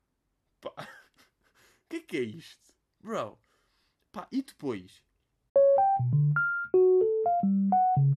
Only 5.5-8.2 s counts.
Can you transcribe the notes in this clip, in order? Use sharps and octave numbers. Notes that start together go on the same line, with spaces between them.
C#5
G5
B2
D3
F6
F#4
A4
F5
G3
F#5
C#3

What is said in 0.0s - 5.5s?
Pá, o que é que é isto? Bro, pá, e depois